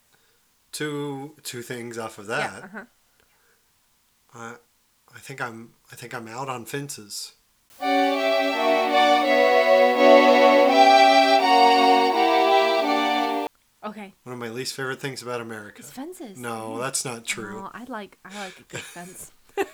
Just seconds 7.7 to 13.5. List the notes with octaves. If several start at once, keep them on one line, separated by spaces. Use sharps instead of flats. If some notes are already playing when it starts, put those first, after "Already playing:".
C#4 G4 D5 F#5
E5 G5
A#3 D4 F#4
D5 F#5
B3 F#4 C#5 E5
B3 D4 F#4 C#5 E5
C#4 G4 E5 G5
A#3 C#4 F#4 F#5 A#5
A#3 E4 G4 F#5 A#5
E5 G5
A#3 D4 G4 D5 F#5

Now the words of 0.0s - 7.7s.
two two things off of that. yeah uh-huh. I I think I'm I think I'm out on fences.